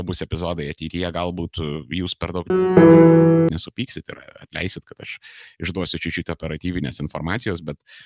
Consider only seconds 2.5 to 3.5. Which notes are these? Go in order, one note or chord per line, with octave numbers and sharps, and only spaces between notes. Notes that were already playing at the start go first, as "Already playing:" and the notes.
Already playing: F#3
E3